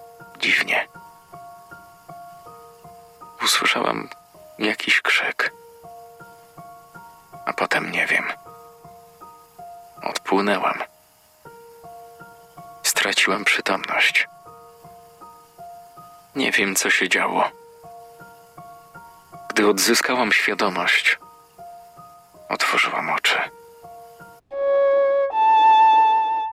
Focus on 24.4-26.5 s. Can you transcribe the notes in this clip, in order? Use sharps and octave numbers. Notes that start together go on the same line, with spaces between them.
C#5
A5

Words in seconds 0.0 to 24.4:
dziwnie. Usłyszałam jakiś krzyk. A potem nie wiem. Odpłynęłam. Straciłam przytomność. Nie wiem, co się działo. Gdy odzyskałam świadomość, otworzyłam oczy.